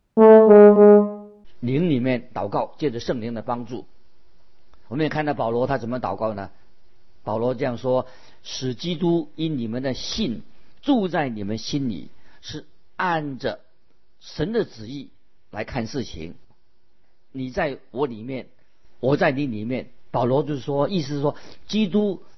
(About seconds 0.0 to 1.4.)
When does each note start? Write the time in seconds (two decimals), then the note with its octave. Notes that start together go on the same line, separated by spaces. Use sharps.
0.18 A3
0.48 G#3
0.76 G#3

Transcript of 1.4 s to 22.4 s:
灵里面祷告，借着圣灵的帮助。我们也看到保罗他怎么祷告呢？保罗这样说：“使基督因你们的信住在你们心里，是按着神的旨意来看事情。你在我里面，我在你里面。”保罗就是说，意思是说，基督